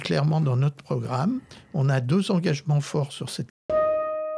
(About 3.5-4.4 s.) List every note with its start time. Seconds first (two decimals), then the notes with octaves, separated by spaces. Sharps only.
3.70 D#5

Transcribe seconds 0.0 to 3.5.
clairement dans notre programme. On a deux engagements forts sur cette